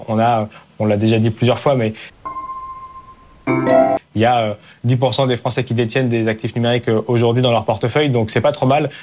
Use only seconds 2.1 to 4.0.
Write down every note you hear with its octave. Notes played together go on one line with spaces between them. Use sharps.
C6
C3 E4 F4 G4
G2 C4 D4 C5 E5 F5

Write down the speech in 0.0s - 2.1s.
On a, on l'a déjà dit plusieurs fois, mais